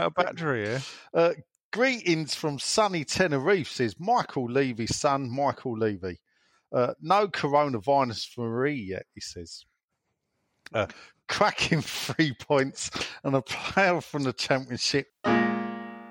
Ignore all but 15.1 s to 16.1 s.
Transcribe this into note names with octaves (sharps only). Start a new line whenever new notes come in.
A#2 G#3 D#5